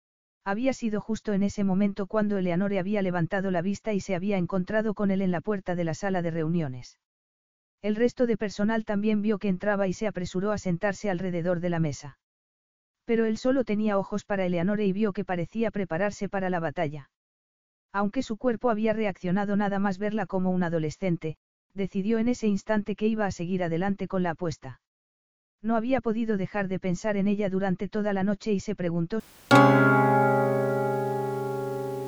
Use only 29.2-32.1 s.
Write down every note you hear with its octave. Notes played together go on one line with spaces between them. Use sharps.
C3 G#3 C#4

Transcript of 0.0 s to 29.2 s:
Había sido justo en ese momento cuando Eleanore había levantado la vista y se había encontrado con él en la puerta de la sala de reuniones. El resto de personal también vio que entraba y se apresuró a sentarse alrededor de la mesa. Pero él solo tenía ojos para Eleanore y vio que parecía prepararse para la batalla. Aunque su cuerpo había reaccionado nada más verla como un adolescente, decidió en ese instante que iba a seguir adelante con la apuesta. No había podido dejar de pensar en ella durante toda la noche y se preguntó